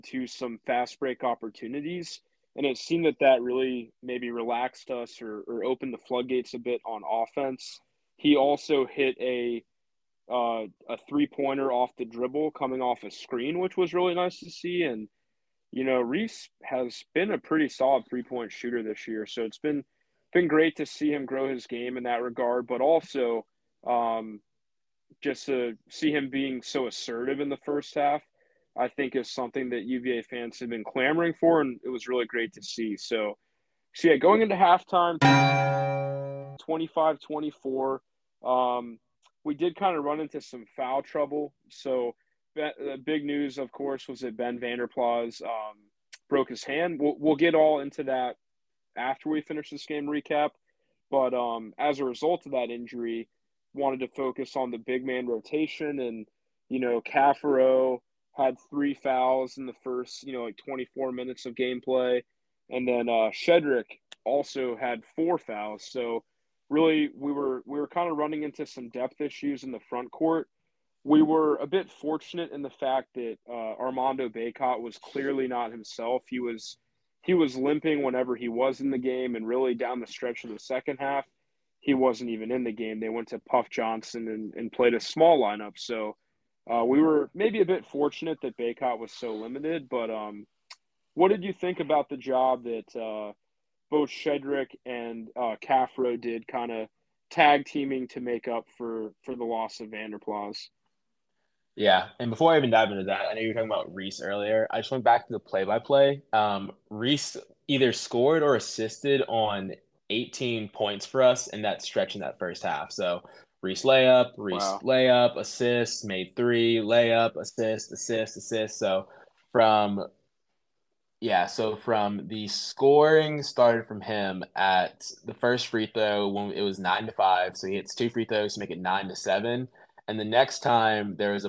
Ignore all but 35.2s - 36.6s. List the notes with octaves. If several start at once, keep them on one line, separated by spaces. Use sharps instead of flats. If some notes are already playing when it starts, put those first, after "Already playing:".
C#3 G5